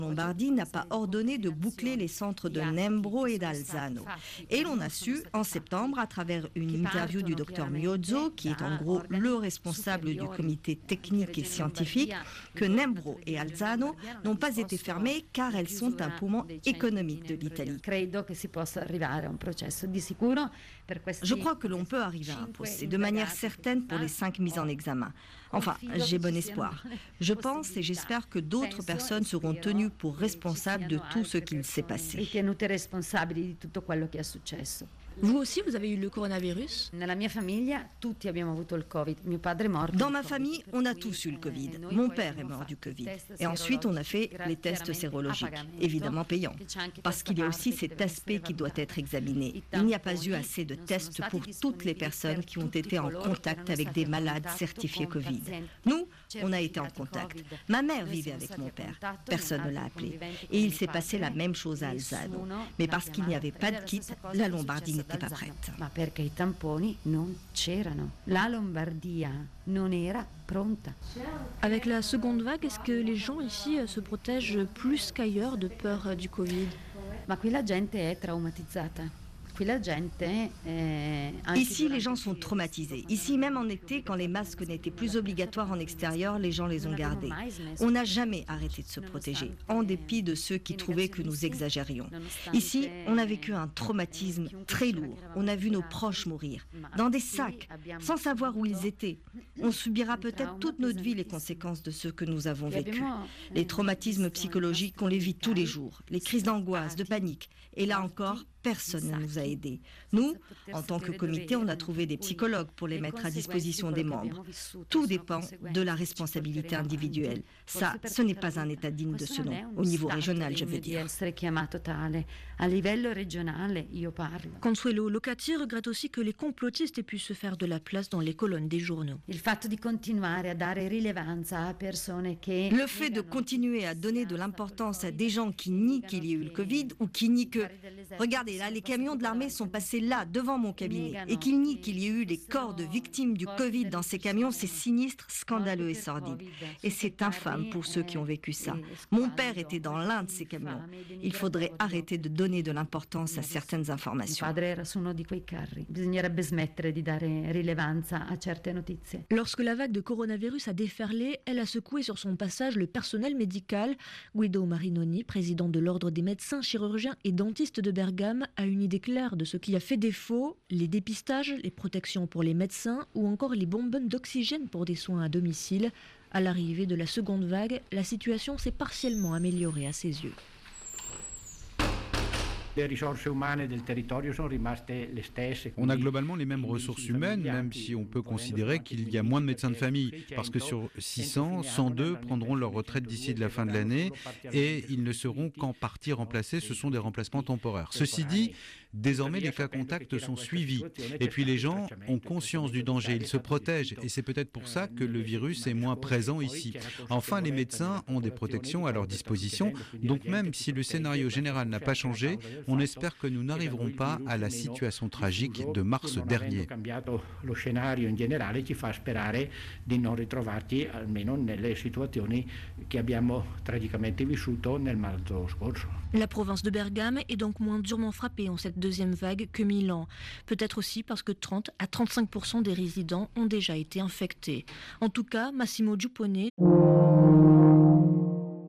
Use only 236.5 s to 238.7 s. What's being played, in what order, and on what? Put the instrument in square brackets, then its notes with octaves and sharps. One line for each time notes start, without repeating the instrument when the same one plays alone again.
[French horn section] D#3 F3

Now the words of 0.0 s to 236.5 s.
Lombardie n'a pas ordonné de boucler les centres de Nembro et d'Alzano. Et l'on a su en septembre, à travers une interview du docteur Miozzo, qui est en gros le responsable du comité technique et scientifique, que Nembro et Alzano n'ont pas été fermées car elles sont un poumon économique de l'Italie. Je crois que l'on peut arriver à un procès de manière certaine pour les cinq mis en examen. Enfin, j'ai bon espoir. Je pense et j'espère que d'autres personnes seront tenues pour responsables de tout ce qu'il s'est passé. Vous aussi, vous avez eu le coronavirus Dans ma famille, on a tous eu le Covid. Mon père est mort du Covid. Et ensuite, on a fait les tests sérologiques, évidemment payants, parce qu'il y a aussi cet aspect qui doit être examiné. Il n'y a pas eu assez de tests pour toutes les personnes qui ont été en contact avec des malades certifiés Covid. Nous, on a été en contact. Ma mère vivait avec mon père. Personne ne l'a appelé. Et il s'est passé la même chose à Alzano. Mais parce qu'il n'y avait pas de kit, la Lombardie n'était pas prête. Avec la seconde vague, est-ce que les gens ici euh, se protègent plus qu'ailleurs de peur euh, du Covid Ma qui la gente è traumatizzata. Eh, Ici, les gens sont traumatisés. Ici, même en été, quand les masques n'étaient plus obligatoires en extérieur, les gens les ont gardés. On n'a jamais arrêté de se protéger, en dépit de ceux qui trouvaient que nous exagérions. Ici, on a vécu un traumatisme très lourd. On a vu nos proches mourir, dans des sacs, sans savoir où ils étaient. On subira peut-être toute notre vie les conséquences de ce que nous avons vécu. Les traumatismes psychologiques, on les vit tous les jours. Les crises d'angoisse, de panique. Et là encore, personne ne nous a aidés. Nous, en tant que comité, on a trouvé des psychologues pour les mettre à disposition des membres. Tout dépend de la responsabilité individuelle. Ça, ce n'est pas un état digne de ce nom, au niveau régional, je veux dire. Consuelo Locati regrette aussi que les complotistes aient pu se faire de la place dans les colonnes des journaux. Le fait de continuer à donner de l'importance à des gens qui nient qu'il y ait eu le Covid ou qui nient que... Regardez, là, les camions de l'armée sont passés là, devant mon cabinet. Et qu'il nie qu'il y ait eu des corps de victimes du Covid dans ces camions, c'est sinistre, scandaleux et sordide. Et c'est infâme pour ceux qui ont vécu ça. Mon père était dans l'un de ces camions. Il faudrait arrêter de donner de l'importance à certaines informations. Lorsque la vague de coronavirus a déferlé, elle a secoué sur son passage le personnel médical. Guido Marinoni, président de l'Ordre des médecins, chirurgiens et dentistes de Bergame, a une idée claire de ce qui a fait défaut, les dépistages, les protections pour les médecins ou encore les bonbonnes d'oxygène pour des soins à domicile. À l'arrivée de la seconde vague, la situation s'est partiellement améliorée à ses yeux. On a globalement les mêmes ressources humaines, même si on peut considérer qu'il y a moins de médecins de famille, parce que sur 600, 102 prendront leur retraite d'ici de la fin de l'année et ils ne seront qu'en partie remplacés, ce sont des remplacements temporaires. Ceci dit, désormais les cas contacts sont suivis et puis les gens ont conscience du danger, ils se protègent et c'est peut-être pour ça que le virus est moins présent ici. Enfin, les médecins ont des protections à leur disposition, donc même si le scénario général n'a pas changé, on espère que nous n'arriverons pas à la situation tragique de mars dernier. La province de Bergame est donc moins durement frappée en cette deuxième vague que Milan. Peut-être aussi parce que 30 à 35% des résidents ont déjà été infectés. En tout cas, Massimo Giuppone,